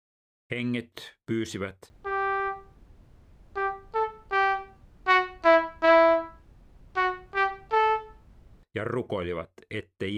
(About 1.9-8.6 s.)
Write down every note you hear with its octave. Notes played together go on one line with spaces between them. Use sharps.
G4
G4
A4
G4
F#4
E4
E4
F#4
G4
A4